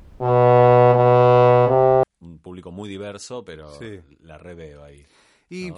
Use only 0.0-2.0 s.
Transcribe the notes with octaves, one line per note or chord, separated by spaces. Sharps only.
B2
B2
C3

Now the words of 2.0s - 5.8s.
un público muy diverso, pero Sí. la reveo ahí. Y ¿no?